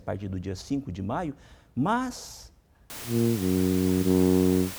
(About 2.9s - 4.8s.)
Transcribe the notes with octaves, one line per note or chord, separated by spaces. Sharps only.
A#2
F#2
F#2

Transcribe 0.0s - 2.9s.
a partir do dia 5 de maio, mas